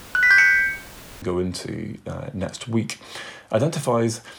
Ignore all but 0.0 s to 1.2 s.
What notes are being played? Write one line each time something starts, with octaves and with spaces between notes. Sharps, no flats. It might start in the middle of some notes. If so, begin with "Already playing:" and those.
F#6
B6
G6
C#7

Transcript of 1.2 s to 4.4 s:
go into uh, next week, identifies